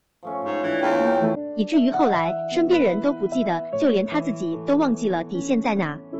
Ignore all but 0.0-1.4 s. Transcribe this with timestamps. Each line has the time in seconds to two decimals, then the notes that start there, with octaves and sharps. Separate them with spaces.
0.23 F3 A3 C#4
0.45 G#2 G5
0.63 E3 D4
0.81 E2 C#3 G#3 C#4 G5
0.99 A#3
1.20 E3 A3